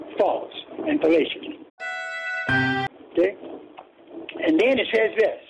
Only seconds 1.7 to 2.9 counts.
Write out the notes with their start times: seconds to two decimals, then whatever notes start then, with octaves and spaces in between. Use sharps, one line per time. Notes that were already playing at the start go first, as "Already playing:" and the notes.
1.80 E5 F#5
2.49 C3 G4 G6